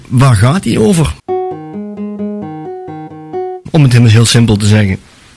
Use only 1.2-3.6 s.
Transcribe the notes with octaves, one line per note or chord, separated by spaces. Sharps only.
F#4
D#3
G#3
G#3
G#3
D#3
F#4
D#3
D#3
F#4